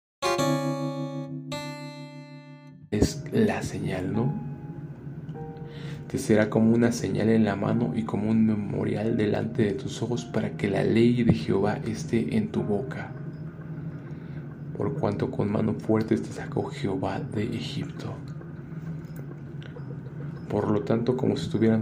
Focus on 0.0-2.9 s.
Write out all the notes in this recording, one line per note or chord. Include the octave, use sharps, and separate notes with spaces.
C#4 F4 G4
D3 C4 C#4 E4 D5
D4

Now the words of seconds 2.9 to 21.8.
es la señal, ¿no? Te será como una señal en la mano y como un memorial delante de tus ojos para que la ley de Jehová esté en tu boca. Por cuanto con mano fuerte te sacó Jehová de Egipto. Por lo tanto, como si tuvieran